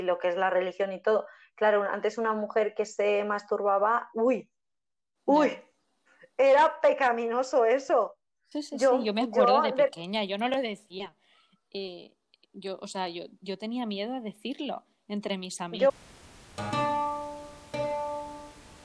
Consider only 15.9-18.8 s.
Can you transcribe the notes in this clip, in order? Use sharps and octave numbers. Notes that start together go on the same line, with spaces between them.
G#2
D4
D4